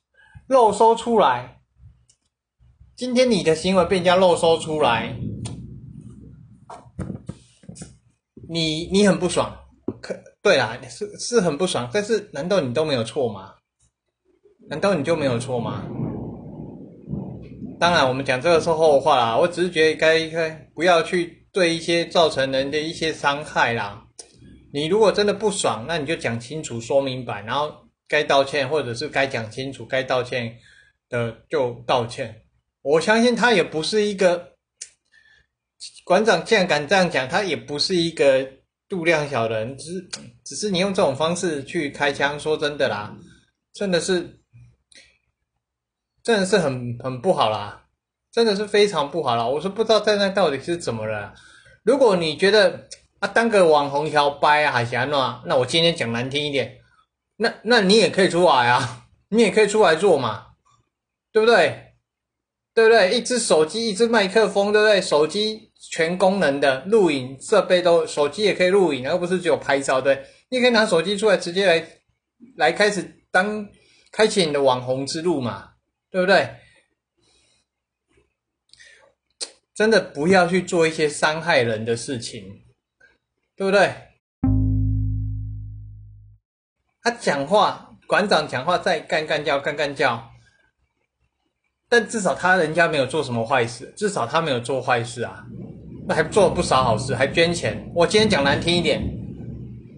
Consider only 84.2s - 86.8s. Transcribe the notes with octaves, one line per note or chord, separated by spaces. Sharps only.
G#1 C4